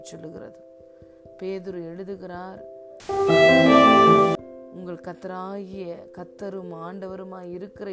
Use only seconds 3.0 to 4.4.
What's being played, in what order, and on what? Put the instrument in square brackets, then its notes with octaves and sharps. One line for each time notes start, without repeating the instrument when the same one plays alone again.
[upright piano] G4
[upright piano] E3 [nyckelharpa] E5
[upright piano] C4
[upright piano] A3 [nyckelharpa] D5
[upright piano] G4
E3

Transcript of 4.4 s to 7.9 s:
உங்கள் கத்தராகிய கத்தரும் ஆண்டவருமாய் இருக்கிற